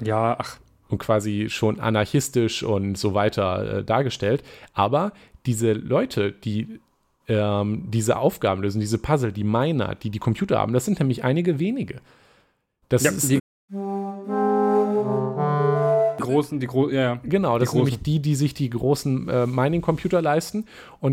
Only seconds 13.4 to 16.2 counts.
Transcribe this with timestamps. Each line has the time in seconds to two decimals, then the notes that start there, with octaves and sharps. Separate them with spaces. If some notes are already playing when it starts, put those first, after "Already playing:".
13.70 G3
14.25 G#3 C4
14.96 C3
15.35 D3 F#3
15.57 G#4
15.74 E5